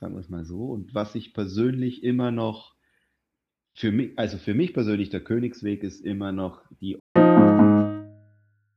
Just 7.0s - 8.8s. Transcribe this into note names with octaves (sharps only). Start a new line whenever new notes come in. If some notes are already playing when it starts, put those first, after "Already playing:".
F3 D#4
G#2
G#2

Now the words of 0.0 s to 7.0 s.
sagen wir es mal so. Und was ich persönlich immer noch für mich, also für mich persönlich der Königsweg ist immer noch die